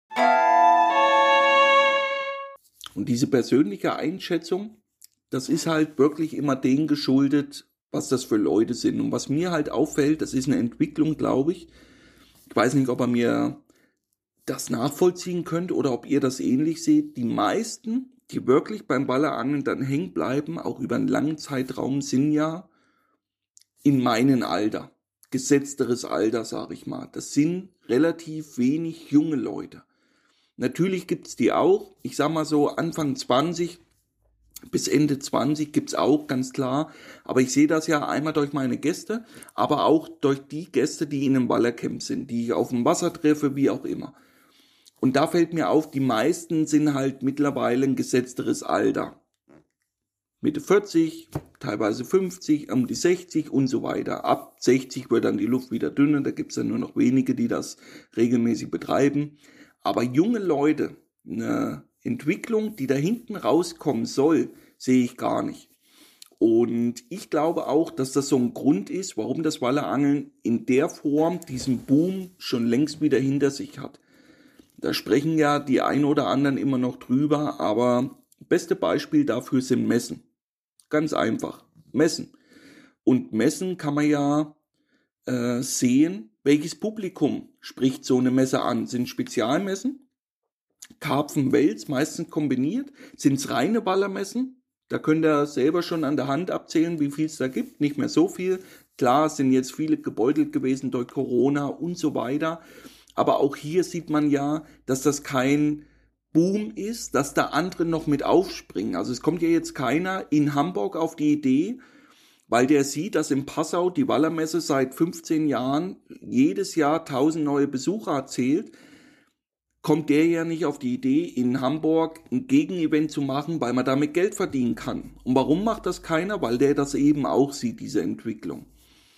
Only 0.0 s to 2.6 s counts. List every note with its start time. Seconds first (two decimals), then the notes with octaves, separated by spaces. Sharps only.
0.16 B3 E4 F5 A5
0.93 C#5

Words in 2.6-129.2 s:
Und diese persönliche Einschätzung, das ist halt wirklich immer dem geschuldet, was das für Leute sind. Und was mir halt auffällt, das ist eine Entwicklung, glaube ich. Ich weiß nicht, ob er mir das nachvollziehen könnt oder ob ihr das ähnlich seht. Die meisten, die wirklich beim Ballerangeln dann hängen bleiben, auch über einen langen Zeitraum, sind ja in meinem Alter. Gesetzteres Alter, sage ich mal. Das sind relativ wenig junge Leute. Natürlich gibt's die auch. Ich sag mal so Anfang 20 bis Ende 20 gibt's auch, ganz klar. Aber ich sehe das ja einmal durch meine Gäste, aber auch durch die Gäste, die in einem Wallercamp sind, die ich auf dem Wasser treffe, wie auch immer. Und da fällt mir auf, die meisten sind halt mittlerweile ein gesetzteres Alter. Mitte 40, teilweise 50, um die 60 und so weiter. Ab 60 wird dann die Luft wieder dünner, da gibt's dann nur noch wenige, die das regelmäßig betreiben. Aber junge Leute, eine Entwicklung, die da hinten rauskommen soll, sehe ich gar nicht. Und ich glaube auch, dass das so ein Grund ist, warum das Wallerangeln in der Form diesen Boom schon längst wieder hinter sich hat. Da sprechen ja die ein oder anderen immer noch drüber, aber beste Beispiel dafür sind Messen. Ganz einfach. Messen. Und Messen kann man ja äh, sehen, welches Publikum spricht so eine Messe an. Sind Spezialmessen? Karpfen, Wels, meistens kombiniert? Sind es reine Ballermessen? Da könnt ihr selber schon an der Hand abzählen, wie viel es da gibt. Nicht mehr so viel. Klar sind jetzt viele gebeutelt gewesen durch Corona und so weiter. Aber auch hier sieht man ja, dass das kein Boom ist, dass da andere noch mit aufspringen. Also es kommt ja jetzt keiner in Hamburg auf die Idee, weil der sieht, dass in Passau die Wallermesse seit 15 Jahren jedes Jahr 1000 neue Besucher erzählt, kommt der ja nicht auf die Idee, in Hamburg ein Gegenevent zu machen, weil man damit Geld verdienen kann. Und warum macht das keiner? Weil der das eben auch sieht, diese Entwicklung.